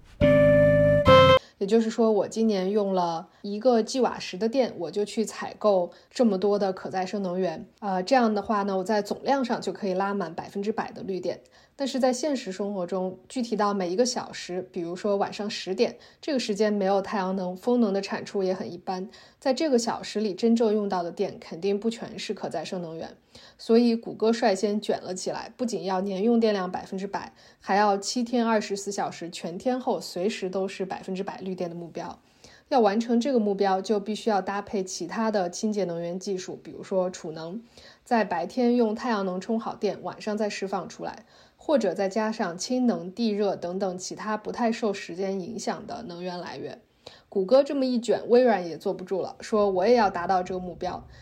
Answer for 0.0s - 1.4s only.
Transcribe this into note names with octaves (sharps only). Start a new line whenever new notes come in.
G#1 C#3 C4 D5
F#2 C3 D#3 C5 E6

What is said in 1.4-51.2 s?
也就是说，我今年用了一个 G 瓦时的电，我就去采购这么多的可再生能源。呃，这样的话呢，我在总量上就可以拉满百分之百的绿电。但是在现实生活中，具体到每一个小时，比如说晚上十点这个时间没有太阳能、风能的产出也很一般，在这个小时里真正用到的电肯定不全是可再生能源。所以谷歌率先卷了起来，不仅要年用用电量百分之百，还要七天二十四小时全天候随时都是百分之百绿电的目标。要完成这个目标，就必须要搭配其他的清洁能源技术，比如说储能，在白天用太阳能充好电，晚上再释放出来。或者再加上氢能、地热等等其他不太受时间影响的能源来源，谷歌这么一卷，微软也坐不住了，说我也要达到这个目标。